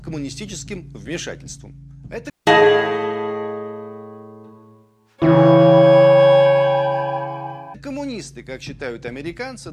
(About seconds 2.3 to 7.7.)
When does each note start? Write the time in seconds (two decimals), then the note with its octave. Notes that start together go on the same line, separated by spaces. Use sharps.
2.47 A2 G#4 D#5 F5 A5
5.22 C#3 E3 C#5 G5 G#5 B5